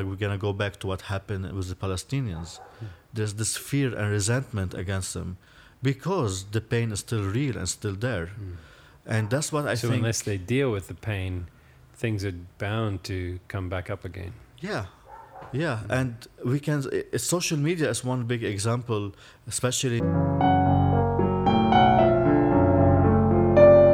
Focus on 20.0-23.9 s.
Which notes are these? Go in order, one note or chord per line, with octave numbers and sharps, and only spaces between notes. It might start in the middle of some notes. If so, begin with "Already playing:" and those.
Already playing: F#2 E3
C#3
F#2 F#5
F#1
A#3
F#3
A2 G5
B1 F#5
F3 E5
D3
F#2
F#1
A3
F3
C3 D5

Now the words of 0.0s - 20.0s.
we gonna go back to what happened with the Palestinians? Mm. There's this fear and resentment against them because the pain is still real and still there. Mm. And that's what I so think. So unless they deal with the pain, things are bound to come back up again. Yeah, yeah, mm. and we can. Uh, uh, social media is one big example, especially